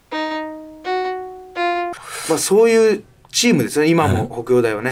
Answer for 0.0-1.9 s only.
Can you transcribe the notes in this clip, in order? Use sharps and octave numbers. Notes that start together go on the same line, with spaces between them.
D#4
F#4
F4